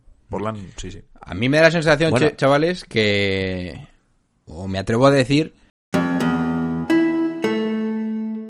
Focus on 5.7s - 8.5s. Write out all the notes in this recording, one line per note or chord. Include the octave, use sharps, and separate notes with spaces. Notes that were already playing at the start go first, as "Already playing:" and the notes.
F2
E2
E4
A3